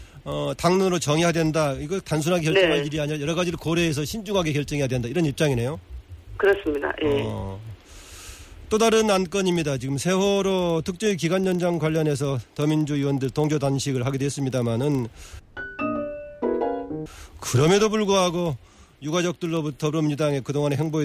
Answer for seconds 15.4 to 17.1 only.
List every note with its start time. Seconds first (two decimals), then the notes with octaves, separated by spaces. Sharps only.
15.57 F#6
15.79 A#2 D4 D#5 D#6 E7
15.95 D5
16.42 B3 E4 F#4 G#4 A#4 B4
16.60 C#4 A#4 B4 F5 G#5
16.90 D#3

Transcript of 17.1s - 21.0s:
그럼에도 불구하고 유가족들로부터 더불어민주당의 그동안의 행보에